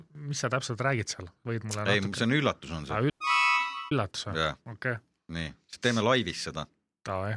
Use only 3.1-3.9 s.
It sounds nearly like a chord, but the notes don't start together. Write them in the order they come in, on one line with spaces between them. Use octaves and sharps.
D#6 C#6 B5 E6